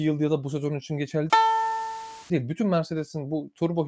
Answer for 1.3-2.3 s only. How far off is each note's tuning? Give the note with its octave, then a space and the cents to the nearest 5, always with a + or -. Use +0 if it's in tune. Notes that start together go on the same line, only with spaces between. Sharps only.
A4 +25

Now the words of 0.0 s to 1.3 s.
yıl ya da bu sezon için geçerli